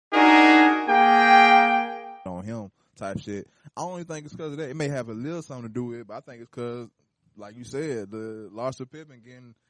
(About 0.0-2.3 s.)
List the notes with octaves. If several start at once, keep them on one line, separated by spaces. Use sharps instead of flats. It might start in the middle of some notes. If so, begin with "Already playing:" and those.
D4 D#4 F#4 G#4 A#4
A#3 G#4 G5